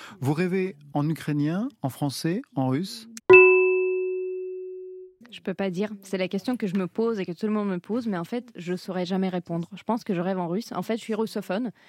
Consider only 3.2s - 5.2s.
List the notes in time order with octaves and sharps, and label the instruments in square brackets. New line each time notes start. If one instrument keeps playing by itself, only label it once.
[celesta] F#4 E7